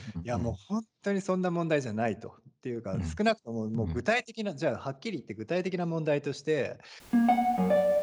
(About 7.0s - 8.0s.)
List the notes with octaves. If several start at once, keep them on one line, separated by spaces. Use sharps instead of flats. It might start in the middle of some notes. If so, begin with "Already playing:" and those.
A#3
F#5
F#2
D5